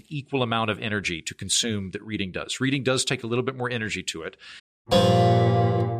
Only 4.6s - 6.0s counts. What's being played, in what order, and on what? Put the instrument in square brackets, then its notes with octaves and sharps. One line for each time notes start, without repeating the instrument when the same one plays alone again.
[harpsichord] G2 F3 [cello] A#2